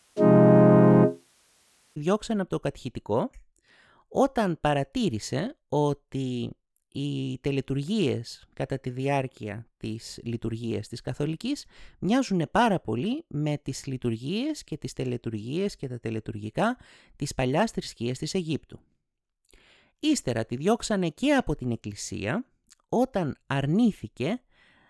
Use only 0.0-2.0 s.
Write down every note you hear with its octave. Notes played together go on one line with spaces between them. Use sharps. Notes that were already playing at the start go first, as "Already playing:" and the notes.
C3 F3 G#3 D#4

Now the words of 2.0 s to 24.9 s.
διώξαν από το κατηχητικό όταν παρατήρησε ότι οι τελετουργίες κατά τη διάρκεια της λειτουργίας της καθολικής μοιάζουν πάρα πολύ με τις λειτουργίες και τις τελετουργίες και τα τελετουργικά της παλιάς θρησκείας της Αιγύπτου. Ύστερα τη διώξανε και από την εκκλησία όταν αρνήθηκε